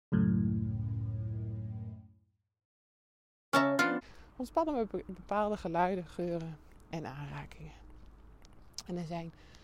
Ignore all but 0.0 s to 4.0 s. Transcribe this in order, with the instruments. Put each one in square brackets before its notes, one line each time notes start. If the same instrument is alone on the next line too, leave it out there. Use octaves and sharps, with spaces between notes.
[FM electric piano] C#2 F#2 A2
[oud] C#3 C#5 E5 [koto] C#4 A5 A#5
[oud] F3 B3 D4 [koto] F4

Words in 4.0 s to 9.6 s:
Ontspannen met bepaalde geluiden, geuren en aanrakingen. En er zijn